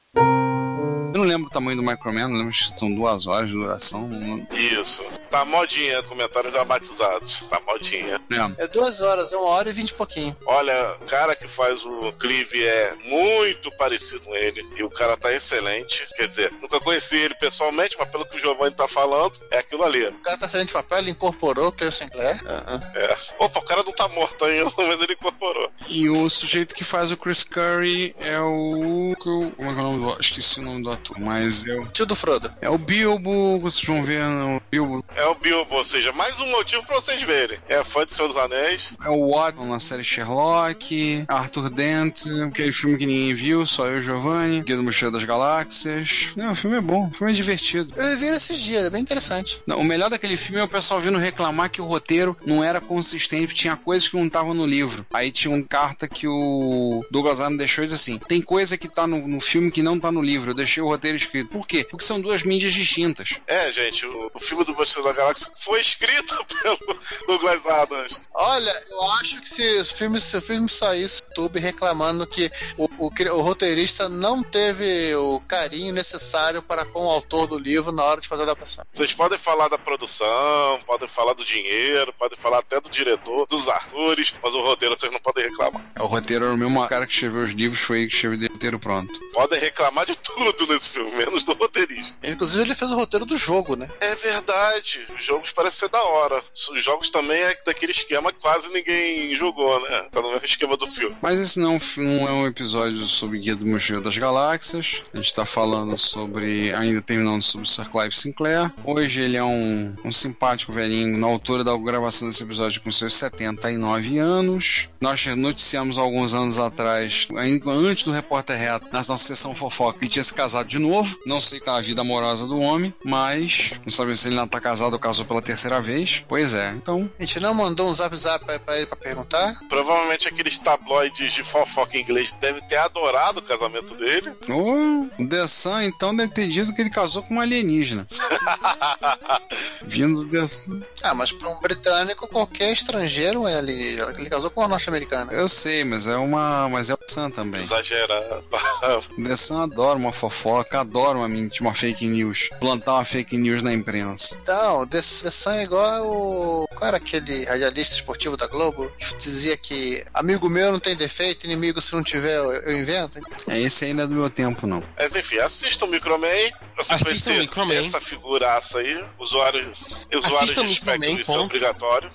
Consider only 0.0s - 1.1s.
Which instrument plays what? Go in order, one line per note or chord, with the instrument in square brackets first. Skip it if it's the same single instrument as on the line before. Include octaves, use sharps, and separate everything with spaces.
[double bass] C3 [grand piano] A#4
[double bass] D3